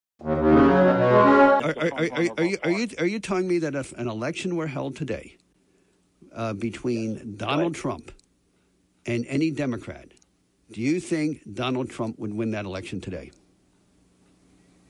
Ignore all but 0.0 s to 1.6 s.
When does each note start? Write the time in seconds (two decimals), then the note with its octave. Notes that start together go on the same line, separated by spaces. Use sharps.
0.22 D#2
0.37 D#2
0.52 C#3
0.65 F#3
0.81 B2
0.95 B2
1.10 G#3
1.25 C#4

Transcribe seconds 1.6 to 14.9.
are, are, are, are, you, are you are you telling me that if an election were held today uh, between Donald Trump and any Democrat, do you think Donald Trump would win that election today?